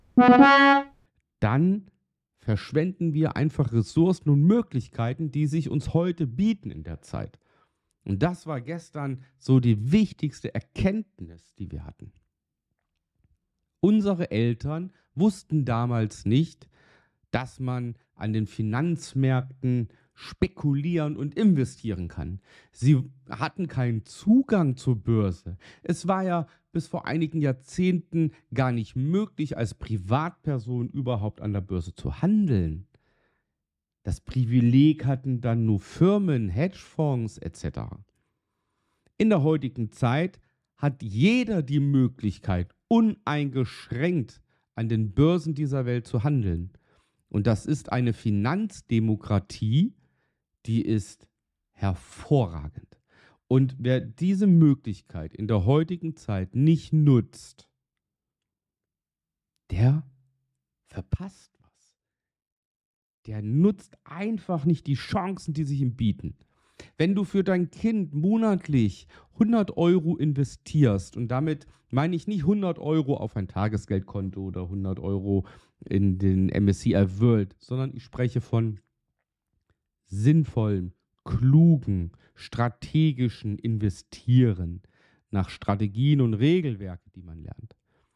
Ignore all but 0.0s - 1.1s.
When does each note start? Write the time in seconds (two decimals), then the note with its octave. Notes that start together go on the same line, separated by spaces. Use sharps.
0.18 B3
0.28 B3
0.39 C#4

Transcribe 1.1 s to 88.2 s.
dann verschwenden wir einfach Ressourcen und Möglichkeiten, die sich uns heute bieten in der Zeit. Und das war gestern so die wichtigste Erkenntnis, die wir hatten. Unsere Eltern wussten damals nicht, dass man an den Finanzmärkten spekulieren und investieren kann. Sie hatten keinen Zugang zur Börse. Es war ja bis vor einigen Jahrzehnten gar nicht möglich, als Privatperson überhaupt an der Börse zu handeln. Das Privileg hatten dann nur Firmen, Hedgefonds etc. In der heutigen Zeit hat jeder die Möglichkeit, uneingeschränkt an den Börsen dieser Welt zu handeln. Und das ist eine Finanzdemokratie, die ist hervorragend. Und wer diese Möglichkeit in der heutigen Zeit nicht nutzt, der verpasst was. Der nutzt einfach nicht die Chancen, die sich ihm bieten. Wenn du für dein Kind monatlich 100 Euro investierst, und damit meine ich nicht 100 Euro auf ein Tagesgeldkonto oder 100 Euro in den MSCI World, sondern ich spreche von sinnvollen, klugen, strategischen Investieren nach Strategien und Regelwerken, die man lernt.